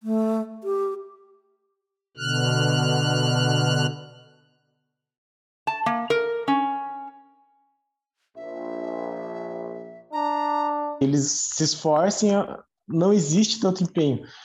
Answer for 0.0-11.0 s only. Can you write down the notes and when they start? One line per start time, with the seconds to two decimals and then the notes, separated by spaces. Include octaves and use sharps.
0.03 A3
0.64 G4
2.17 B2 D3 F6 F#6
5.67 A5
5.86 A#3
6.10 A#4
6.48 C#4
8.36 A#1 E5
10.13 D4 A#5